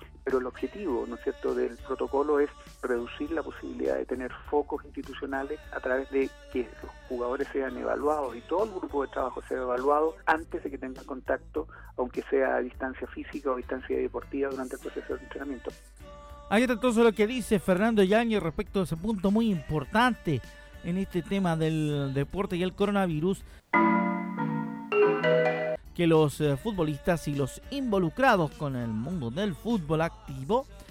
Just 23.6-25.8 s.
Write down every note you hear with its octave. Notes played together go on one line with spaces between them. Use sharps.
F#3 A3 C#4 E4
D#3 A3 C#4
G#4
E3 B3 D#4 F#4
B4 D#5
D#5 F#5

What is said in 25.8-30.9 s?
que los eh, futbolistas y los involucrados con el mundo del fútbol activo